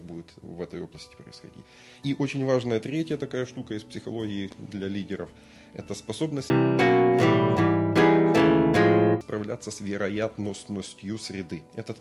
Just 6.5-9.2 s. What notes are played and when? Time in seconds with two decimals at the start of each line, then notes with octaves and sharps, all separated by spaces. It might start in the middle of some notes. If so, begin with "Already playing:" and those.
Already playing: C3 E3 G3
6.79 B2 F#3 A#3 C#4 F#4
7.18 B1 A2 E3 G3
7.57 G#2 E3 G3
7.96 E3 G3 B3 D#4 G#4
8.35 D#2 C#3 E3 A3
8.74 A2 F3 G#3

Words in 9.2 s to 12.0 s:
справляться с вероятностностью среды. Этот